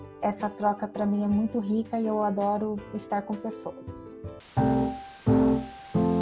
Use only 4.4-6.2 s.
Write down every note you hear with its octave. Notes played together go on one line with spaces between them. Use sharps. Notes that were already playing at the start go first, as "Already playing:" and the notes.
C2 C3 A3 G5
C2 C3 A3
F2 F3 A3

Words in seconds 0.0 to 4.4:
essa troca para mim é muito rica e eu adoro estar com pessoas.